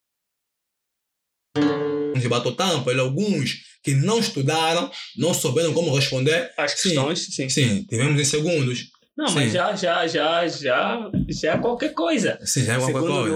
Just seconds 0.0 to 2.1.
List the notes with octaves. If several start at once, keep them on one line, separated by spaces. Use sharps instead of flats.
D3
C#4
D3